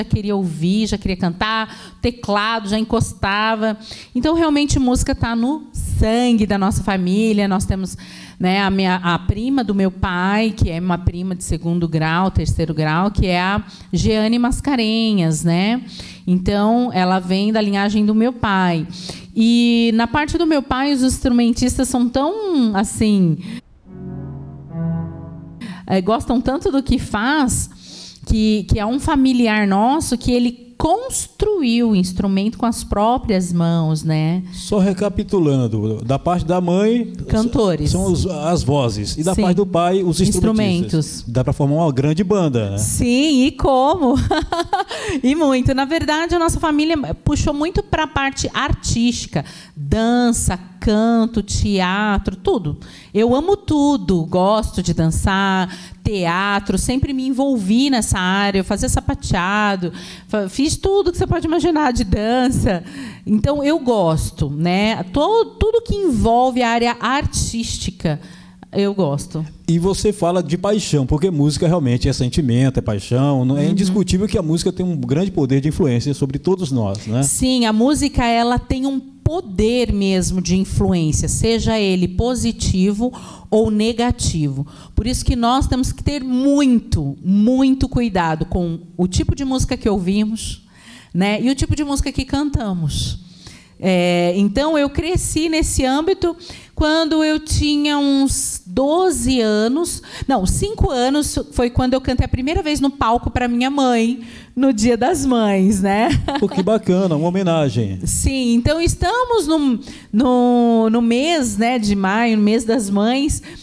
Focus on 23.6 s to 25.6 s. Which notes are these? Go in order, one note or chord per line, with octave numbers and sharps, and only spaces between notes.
D#2 C#3 F#3
F#2 C#3 E3